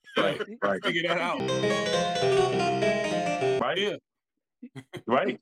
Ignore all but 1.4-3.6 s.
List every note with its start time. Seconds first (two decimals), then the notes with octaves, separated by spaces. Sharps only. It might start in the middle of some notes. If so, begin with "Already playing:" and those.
Already playing: C2
1.48 C5
1.63 G#3
1.70 C#5
1.86 B4
1.93 F3 C5
2.15 B4
2.22 C3
2.32 G4
2.37 F#4
2.53 C2
2.59 F4
2.82 G#3 E4
3.04 D#4
3.11 F3
3.26 D4
3.41 C3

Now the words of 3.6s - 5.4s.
Right. Yeah. Right.